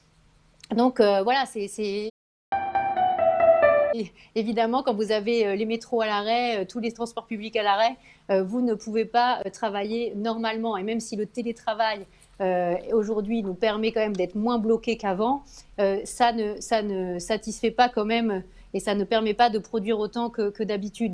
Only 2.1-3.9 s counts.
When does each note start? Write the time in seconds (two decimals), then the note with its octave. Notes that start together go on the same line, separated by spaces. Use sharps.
2.52 G5
2.75 G5
2.97 F#5
3.19 E5
3.40 E5
3.62 D5